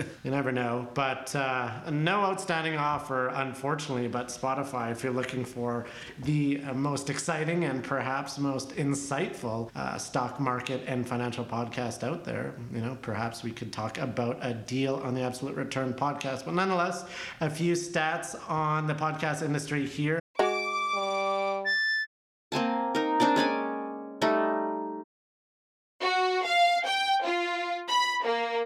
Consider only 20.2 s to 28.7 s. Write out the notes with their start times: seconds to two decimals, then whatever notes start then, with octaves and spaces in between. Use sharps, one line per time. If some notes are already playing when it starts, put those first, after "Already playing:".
20.39 G#3 F#4 D6
20.94 G3
21.65 A6
22.52 A#3 C4 G#5 A5
22.95 D#4 A#4
23.20 C4 D4 C5 D5
23.36 G#3 C#4 D5 G#5
24.22 G3 A3 D#4
26.02 F#4
26.45 F5
26.87 G5
27.25 F4
27.89 B5
28.24 A#3